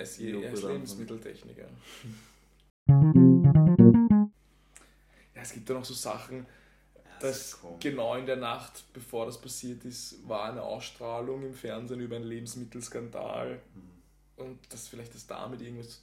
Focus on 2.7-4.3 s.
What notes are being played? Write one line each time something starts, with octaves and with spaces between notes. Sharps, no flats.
C#3
D#3
C3 F3
C#3
D#3
F3
A#2 F#3
A#3
G#3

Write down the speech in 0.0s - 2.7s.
ist, Joghurt ist. Lebensmitteltechniker.